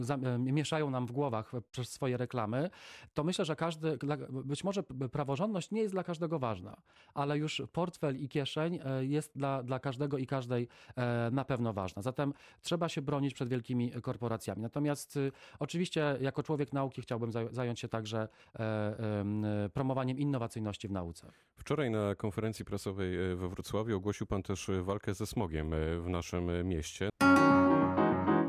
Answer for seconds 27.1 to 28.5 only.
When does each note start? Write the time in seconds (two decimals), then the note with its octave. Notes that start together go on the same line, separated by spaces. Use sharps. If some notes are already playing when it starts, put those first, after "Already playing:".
27.21 F#2 C#4
27.36 D#3 F#3 C#4
27.50 F#2
27.66 D#3 F#3
27.82 F#2
27.97 E3 G#3 D#4 F#4
28.11 F#2
28.27 E3 G#3 D#4 F#4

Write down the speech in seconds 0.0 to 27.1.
mieszają nam w głowach przez swoje reklamy, to myślę, że każdy, być może praworządność nie jest dla każdego ważna, ale już portfel i kieszeń e, jest dla, dla każdego i każdej e, na pewno ważna. Zatem trzeba się bronić przed wielkimi korporacjami. Natomiast oczywiście jako człowiek nauki chciałbym zająć się także promowaniem innowacyjności w nauce. Wczoraj na konferencji prasowej we Wrocławiu ogłosił pan też e, walkę ze smogiem e, w naszym e, mieście.